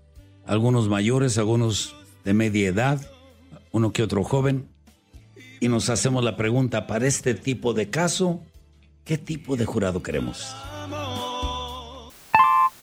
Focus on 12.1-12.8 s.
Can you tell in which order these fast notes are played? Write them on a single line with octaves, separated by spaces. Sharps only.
A5 C6 D6